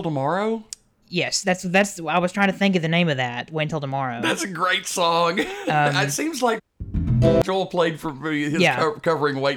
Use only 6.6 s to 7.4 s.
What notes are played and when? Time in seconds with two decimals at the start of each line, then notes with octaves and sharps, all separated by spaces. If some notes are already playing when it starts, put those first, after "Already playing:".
6.80 G2
6.94 E2 D4
7.07 B2 A3
7.22 C3 E3 G#3 E5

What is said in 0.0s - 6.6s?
Tomorrow"? yes, that's that's. I was trying to think of the name of that. Wait until tomorrow. That's a great song. it seems like